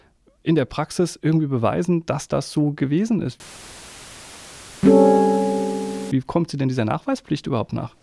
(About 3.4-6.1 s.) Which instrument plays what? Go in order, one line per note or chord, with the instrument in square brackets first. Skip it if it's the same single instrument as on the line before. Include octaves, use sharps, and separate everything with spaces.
[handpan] G3 C4 C#4 A4